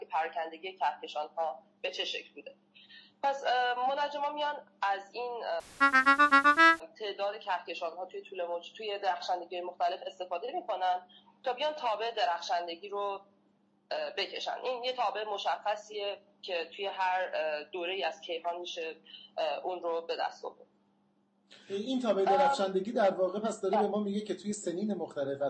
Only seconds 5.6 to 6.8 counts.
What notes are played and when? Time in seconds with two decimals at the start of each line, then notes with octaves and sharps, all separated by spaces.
5.81 C#4
5.94 C4
6.07 C#4
6.19 D4
6.32 C#4
6.45 D4
6.58 E4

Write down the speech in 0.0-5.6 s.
که پراکندگی کهکشان ها به چه شکل بوده. پس منجما میان از این